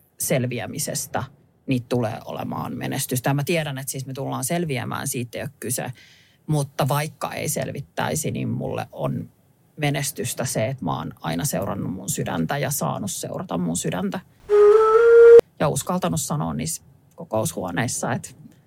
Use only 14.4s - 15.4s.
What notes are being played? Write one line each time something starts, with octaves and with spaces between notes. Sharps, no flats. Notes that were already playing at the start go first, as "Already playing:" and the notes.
G#4
A4
A#4